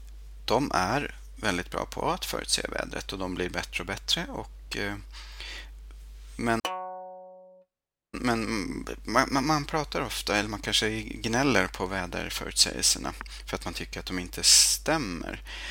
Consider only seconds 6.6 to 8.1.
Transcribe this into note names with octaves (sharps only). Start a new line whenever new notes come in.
F#3